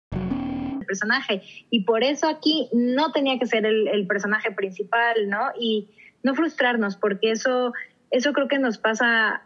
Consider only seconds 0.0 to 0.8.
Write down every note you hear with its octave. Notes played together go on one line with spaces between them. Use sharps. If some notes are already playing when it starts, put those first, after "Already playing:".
F1 F#3
E1 B3 C#4